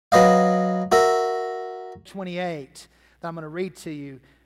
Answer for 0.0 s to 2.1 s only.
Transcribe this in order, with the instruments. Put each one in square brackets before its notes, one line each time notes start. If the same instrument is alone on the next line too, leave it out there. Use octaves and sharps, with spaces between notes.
[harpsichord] F#3 B4 D#5 F5
F#4 A#4 E5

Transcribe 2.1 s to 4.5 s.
28, that I'm going to read to you,